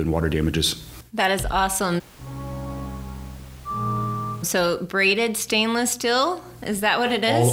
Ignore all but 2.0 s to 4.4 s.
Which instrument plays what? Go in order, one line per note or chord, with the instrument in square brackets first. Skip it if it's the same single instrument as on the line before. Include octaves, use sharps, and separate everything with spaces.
[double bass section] C2 C#4
[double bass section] A#1 D#3 G#3 [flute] D6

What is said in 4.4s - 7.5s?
So braided stainless steel, is that what it is?